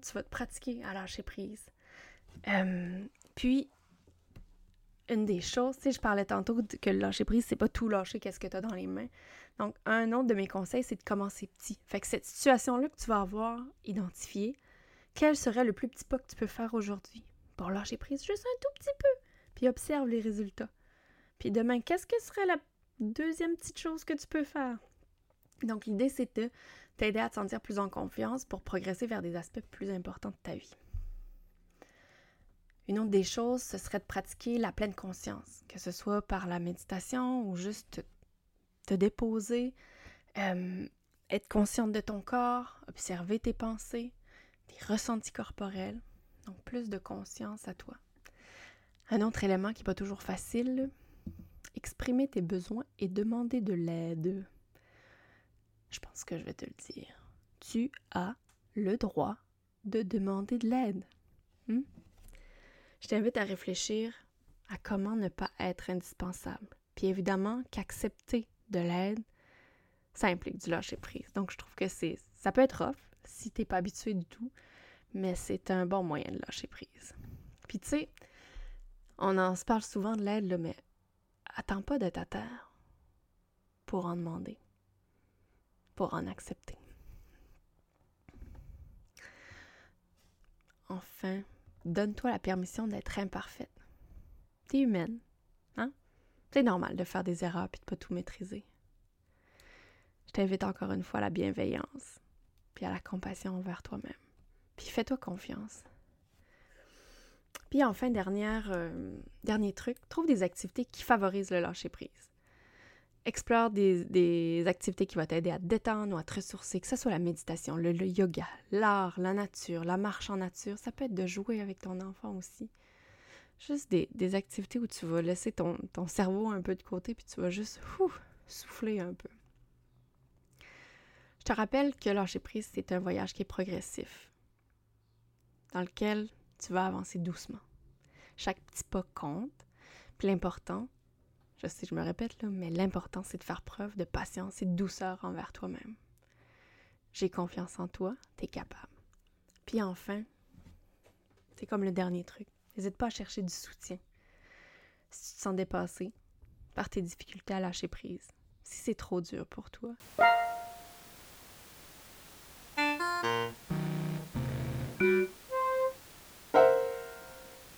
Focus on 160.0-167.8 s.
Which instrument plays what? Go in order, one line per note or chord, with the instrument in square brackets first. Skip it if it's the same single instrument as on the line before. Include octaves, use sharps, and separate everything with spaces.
[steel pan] D#5 F5 A#5
[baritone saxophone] D4
F4
A#2
[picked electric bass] D#3 F#3
D#1 C3 A#3
[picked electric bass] G3 [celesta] F#4 F#6 D7
[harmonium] C5
[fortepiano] A#4 C5 E5 F#5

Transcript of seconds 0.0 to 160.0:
tu vas te pratiquer à lâcher prise. Puis, une des choses, tu sais, je parlais tantôt que le lâcher prise, c'est pas tout lâcher qu'est-ce que tu as dans les mains. Donc, un autre de mes conseils, c'est de commencer petit. Fait que cette situation-là que tu vas avoir identifiée, quel serait le plus petit pas que tu peux faire aujourd'hui? Pour lâcher prise? Juste un tout petit peu. Puis observe les résultats. Puis demain, qu'est-ce que serait la deuxième petite chose que tu peux faire? Donc l'idée, c'est de t'aider à te sentir plus en confiance pour progresser vers des aspects plus importants de ta vie. Une autre des choses, ce serait de pratiquer la pleine conscience, que ce soit par la méditation ou juste te déposer, euh, être consciente de ton corps, observer tes pensées, tes ressentis corporels, donc plus de conscience à toi. Un autre élément qui n'est pas toujours facile, exprimer tes besoins et demander de l'aide. Je pense que je vais te le dire. Tu as le droit de demander de l'aide. Hmm? Je t'invite à réfléchir à comment ne pas être indispensable. Puis évidemment qu'accepter de l'aide, ça implique du lâcher prise. Donc je trouve que c'est ça peut être off si t'es pas habitué du tout, mais c'est un bon moyen de lâcher prise. Puis tu sais, on en se parle souvent de l'aide, mais attends pas d'être à terre pour en demander, pour en accepter. Enfin, donne-toi la permission d'être imparfaite. T'es humaine, hein? C'est normal de faire des erreurs et de pas tout maîtriser. Je t'invite encore une fois à la bienveillance, puis à la compassion envers toi-même. Puis fais-toi confiance. Puis enfin, dernière, euh, dernier truc, trouve des activités qui favorisent le lâcher-prise. Explore des, activités qui vont t'aider à te détendre ou à te ressourcer, que ce soit la méditation, le, yoga, l'art, la nature, la marche en nature. Ça peut être de jouer avec ton enfant aussi. Juste des, activités où tu vas laisser ton, ton, cerveau un peu de côté puis tu vas juste souffler un peu. Je te rappelle que lâcher prise, c'est un voyage qui est progressif, dans lequel tu vas avancer doucement. Chaque petit pas compte. Puis l'important, je sais, je me répète là, mais l'important, c'est de faire preuve de patience et de douceur envers toi-même. J'ai confiance en toi, t'es capable. Puis enfin, c'est comme le dernier truc. N'hésite pas à chercher du soutien. Si tu te sens dépassé par tes difficultés à lâcher prise, si c'est trop dur pour toi,